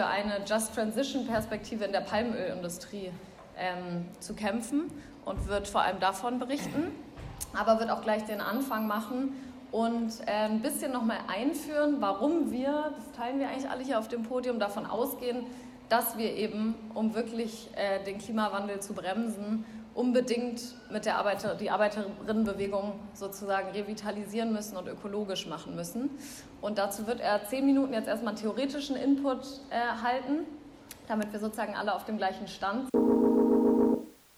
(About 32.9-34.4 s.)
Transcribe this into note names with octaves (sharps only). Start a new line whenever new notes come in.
A#3 C4 D#4 G#4 A#4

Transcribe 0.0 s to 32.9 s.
eine Just Transition Perspektive in der Palmölindustrie ähm, zu kämpfen und wird vor allem davon berichten, aber wird auch gleich den Anfang machen und äh, ein bisschen nochmal einführen, warum wir, das teilen wir eigentlich alle hier auf dem Podium, davon ausgehen, dass wir eben, um wirklich äh, den Klimawandel zu bremsen, unbedingt mit der Arbeiter, die Arbeiterinnenbewegung sozusagen revitalisieren müssen und ökologisch machen müssen. Und dazu wird er zehn Minuten jetzt erstmal theoretischen Input äh, halten, damit wir sozusagen alle auf dem gleichen Stand